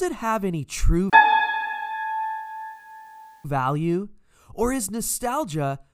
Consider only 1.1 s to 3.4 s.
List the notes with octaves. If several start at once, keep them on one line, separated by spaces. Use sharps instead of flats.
G#5 A5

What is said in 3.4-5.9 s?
value? Or is nostalgia